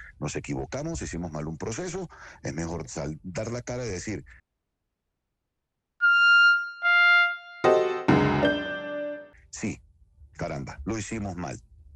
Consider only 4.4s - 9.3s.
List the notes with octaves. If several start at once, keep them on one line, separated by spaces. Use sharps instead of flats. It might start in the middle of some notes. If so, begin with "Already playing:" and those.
F6
F5
F#4 G4 A4 C5 D#5
C#2 F#2 D3 G#3
D4 G6